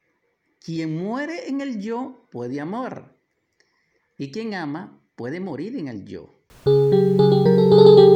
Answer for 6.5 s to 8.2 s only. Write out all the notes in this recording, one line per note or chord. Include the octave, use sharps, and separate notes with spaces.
C#3 G#4
F#3 G4
C#3 G#4
G4
F#3 A#4
A4
C#3 G#4
A4
G#4
F#3 G4